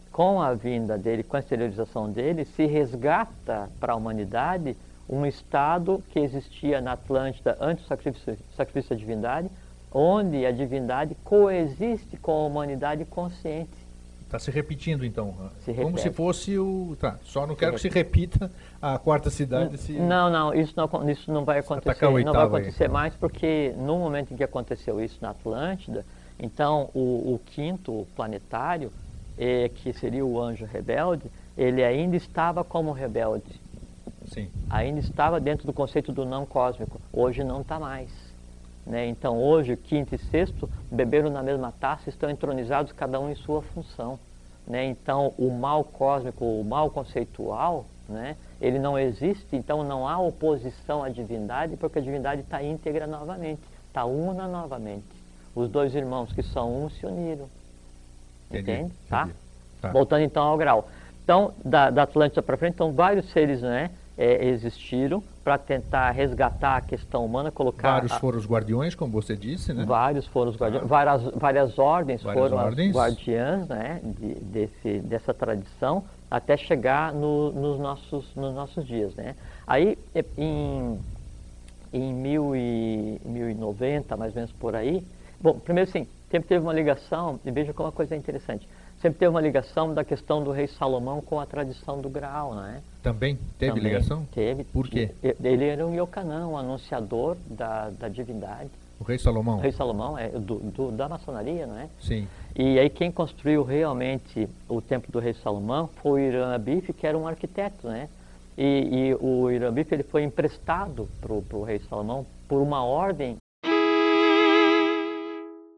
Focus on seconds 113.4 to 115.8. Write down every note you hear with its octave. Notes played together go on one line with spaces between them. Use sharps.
E4 G#4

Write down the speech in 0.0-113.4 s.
com a vinda dele, com a exteriorização dele, se resgata para a humanidade um estado que existia na Atlântida antes do sacrifício, sacrifício da divindade, onde a divindade coexiste com a humanidade consciente. Está se repetindo então. Se Como repete. se fosse o. Tá, só não quero que se repita a quarta cidade. Se... Não, não, isso não, isso não vai acontecer. Não vai oitavo aí. acontecer mais porque no momento em que aconteceu isso na Atlântida, então o, o quinto planetário, eh, que seria o anjo rebelde, ele ainda estava como rebelde, Sim. ainda estava dentro do conceito do não cósmico. Hoje não está mais. Né? Então hoje, quinto e sexto, beberam na mesma taça, estão entronizados cada um em sua função. Né? Então o mal cósmico, o mal conceitual, né? ele não existe, então não há oposição à divindade, porque a divindade está íntegra novamente, está una novamente. Os dois irmãos que são um se uniram. Entende? Tá? entendi. Tá. Voltando então ao grau. Então, da, da Atlântida para frente, então vários seres né, é, existiram para tentar resgatar a questão humana, colocar. Vários a- foram os guardiões, como você disse, né? Vários foram os guardiões, várias, várias ordens Várias foram ordens. as guardiãs né, de- desse, dessa tradição até chegar no- nos, nossos, nos nossos dias. Né? Aí, eh, em, em mil e, 1090, mais ou menos por aí, bom, primeiro sim, sempre teve uma ligação, e veja como uma coisa é interessante, sempre teve uma ligação da questão do rei Salomão com a tradição do Graal, né? Também teve Também ligação? Teve. Por quê? Ele era um Yokanã, um anunciador da, da divindade. O rei Salomão? O rei Salomão é do, do- da maçonaria, não é? Sim. E aí quem construiu realmente o templo do rei Salomão foi o Irã Abif, que era um arquiteto, né? E, e o Irã Abif ele foi emprestado para o rei Salomão por uma ordem,